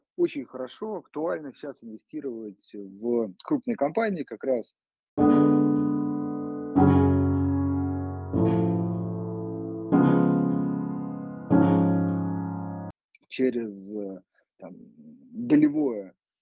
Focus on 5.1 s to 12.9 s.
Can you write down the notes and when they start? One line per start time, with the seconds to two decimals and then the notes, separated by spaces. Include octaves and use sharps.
5.18 D3 G#3 B3
6.75 F#2 C#3 F#3 C#4 G#4
8.33 A1 A2 F3
9.92 C#3 F3 G#3 B3 F4
11.50 G#2 F3 G#3 C#4